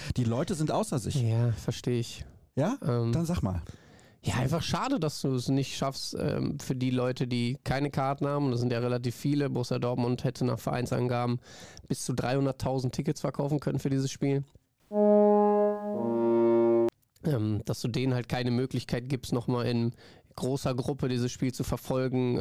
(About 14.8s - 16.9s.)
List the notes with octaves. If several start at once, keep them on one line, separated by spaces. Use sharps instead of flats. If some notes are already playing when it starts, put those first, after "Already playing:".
G#3
A#2